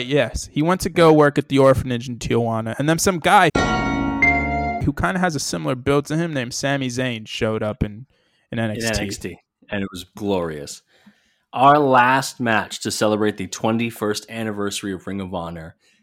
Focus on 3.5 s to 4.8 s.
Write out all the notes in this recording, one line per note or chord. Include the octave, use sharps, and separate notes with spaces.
E1 A1 C#4 A#4 F#5
D2 F5 C7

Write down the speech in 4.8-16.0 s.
who kind of has a similar build to him named Sami Zayn showed up in in NXT. in NXT, and it was glorious. Our last match to celebrate the 21st anniversary of Ring of Honor